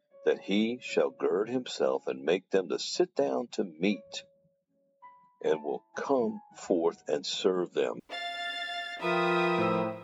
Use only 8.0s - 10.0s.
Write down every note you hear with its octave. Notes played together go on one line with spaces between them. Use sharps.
F5 A6
F3 F4 A#4 B4 E5 G5 D#6
A2 C5 E6